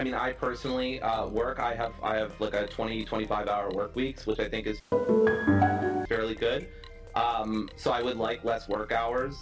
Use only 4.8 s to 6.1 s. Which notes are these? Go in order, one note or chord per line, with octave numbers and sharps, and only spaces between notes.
B4
A3
G#6
G2
F#5
F#4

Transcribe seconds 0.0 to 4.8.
I mean, I personally uh, work. I have I have like a 20, 25 hour work weeks, which I think is